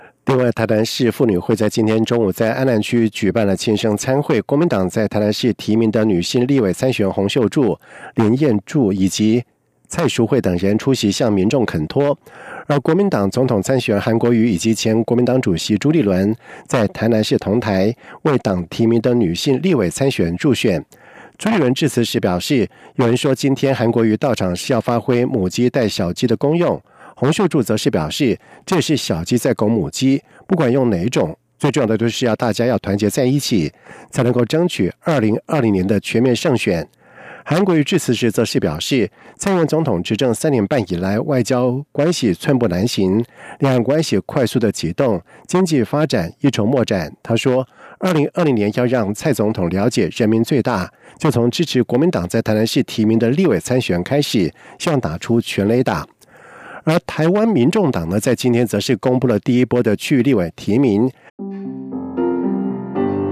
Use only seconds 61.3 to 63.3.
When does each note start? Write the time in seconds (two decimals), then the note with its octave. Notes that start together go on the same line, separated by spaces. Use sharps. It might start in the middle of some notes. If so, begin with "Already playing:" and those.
61.39 G3
61.65 C3
61.92 F1
62.17 F2 F4 A#4
62.43 G3
62.70 C3
62.95 G1 D4 G4